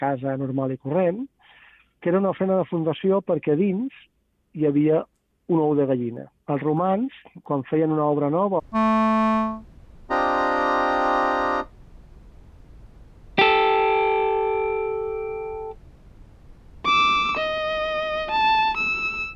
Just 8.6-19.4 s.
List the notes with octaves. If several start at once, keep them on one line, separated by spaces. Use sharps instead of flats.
A3
C4 D4 F4 G4 D#5 A#5
G4 A4
D6 E6
D#5
A5
E6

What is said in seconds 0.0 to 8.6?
casa normal i corrent, que era una ofrena de fundació perquè dins hi havia un ou de gallina. Els romans, quan feien una obra nova